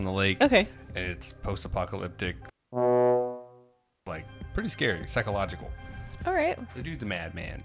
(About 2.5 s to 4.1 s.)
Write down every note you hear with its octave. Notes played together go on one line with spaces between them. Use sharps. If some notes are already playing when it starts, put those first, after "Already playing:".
B2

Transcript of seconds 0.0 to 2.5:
the Lake. Okay. And it's post-apocalyptic,